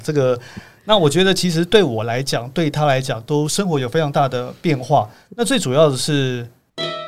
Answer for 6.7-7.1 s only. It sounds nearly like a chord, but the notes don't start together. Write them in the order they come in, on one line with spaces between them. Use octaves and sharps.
E5 D6 D#5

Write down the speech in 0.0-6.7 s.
这个，那我觉得其实对我来讲，对他来讲，都生活有非常大的变化。那最主要的是